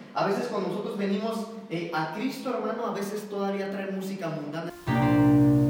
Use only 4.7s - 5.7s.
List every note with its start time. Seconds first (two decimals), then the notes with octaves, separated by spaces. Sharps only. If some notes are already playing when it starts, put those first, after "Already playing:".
Already playing: F4
4.86 C2 A#2 A#3 D4 G4
4.95 D5
5.02 G4 C5